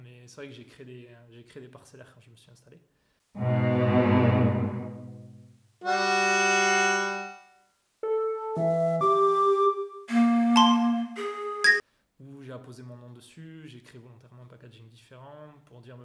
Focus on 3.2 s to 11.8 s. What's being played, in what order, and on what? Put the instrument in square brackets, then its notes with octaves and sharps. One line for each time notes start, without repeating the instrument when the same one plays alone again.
[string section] G#2 B2
[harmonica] G3 F#4
[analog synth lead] A4
[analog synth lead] E3 [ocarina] E5
[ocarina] G4 [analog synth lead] D6
[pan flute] A#3
[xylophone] A5 C6
[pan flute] G#4
[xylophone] G#6 A#6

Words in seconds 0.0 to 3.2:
Mais c'est vrai que j'ai créé des parcellaires quand je me suis installé